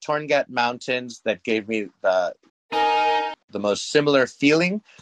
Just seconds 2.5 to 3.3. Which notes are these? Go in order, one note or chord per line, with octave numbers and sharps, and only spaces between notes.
D#4 A#4 G#5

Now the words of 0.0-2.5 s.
Torngat Mountains that gave me the